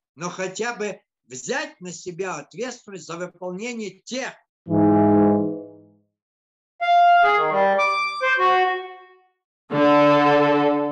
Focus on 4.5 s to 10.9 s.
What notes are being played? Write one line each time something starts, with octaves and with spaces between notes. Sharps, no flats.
G#2 E3
F5
G#4
D#3
G3
D6
C5
F#4
D3 A4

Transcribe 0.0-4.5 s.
но хотя бы взять на себя ответственность за выполнение тех